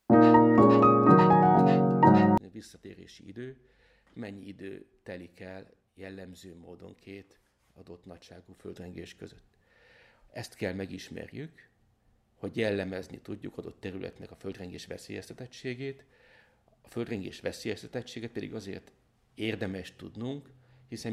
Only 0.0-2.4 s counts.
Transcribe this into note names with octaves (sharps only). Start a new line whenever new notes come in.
A#2 A#3 D#4
A#5
A#2 G#3 C#4 C#6
D#6
D#3 F#3 D#4 D#6
A#5
G#5
F#5
C#3 F#3 A#3
G#2 F#3 D#4 A#5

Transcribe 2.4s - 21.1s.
a visszatérési idő, mennyi idő telik el jellemző módon két adott nagyságú földrengés között. Ezt kell megismerjük, hogy jellemezni tudjuk adott területnek a földrengés veszélyeztetettségét. A földrengés veszélyeztetettséget pedig azért érdemes tudnunk, hiszen